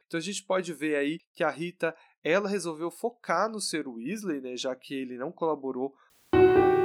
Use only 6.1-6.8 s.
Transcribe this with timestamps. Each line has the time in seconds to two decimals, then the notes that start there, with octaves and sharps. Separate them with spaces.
6.33 F#4
6.56 G4